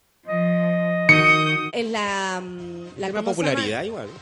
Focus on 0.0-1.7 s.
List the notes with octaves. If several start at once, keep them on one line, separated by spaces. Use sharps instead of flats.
F3 D#5
D#3 F#4 D#6 G6 C#7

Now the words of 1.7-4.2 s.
Es la, mm, la Tema ¿cómo se llama? popularidad igual.